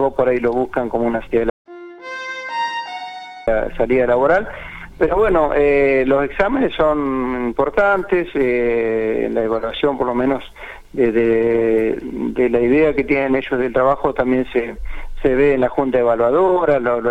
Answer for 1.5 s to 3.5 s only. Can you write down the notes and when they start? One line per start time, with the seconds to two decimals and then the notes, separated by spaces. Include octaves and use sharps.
1.68 F4
2.01 C5
2.51 A#5
2.88 F#5